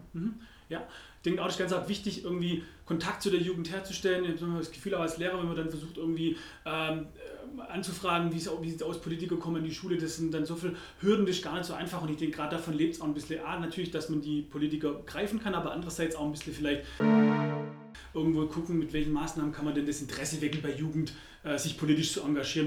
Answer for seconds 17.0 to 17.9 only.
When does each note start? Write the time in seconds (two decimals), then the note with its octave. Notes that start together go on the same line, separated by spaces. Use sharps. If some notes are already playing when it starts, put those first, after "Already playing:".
Already playing: D3 A3 A#4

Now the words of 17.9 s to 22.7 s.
irgendwo gucken, mit welchen Maßnahmen kann man denn das Interesse wecken bei Jugend, äh, sich politisch zu engagieren.